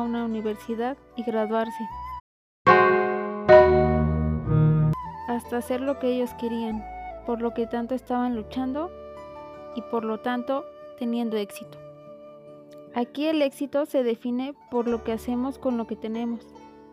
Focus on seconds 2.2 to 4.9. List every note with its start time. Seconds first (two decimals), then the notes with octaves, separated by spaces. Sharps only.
2.67 G#3 F#4 C5 C#6
3.49 D#2 F#4 D#5 B5
4.42 A#1 D#3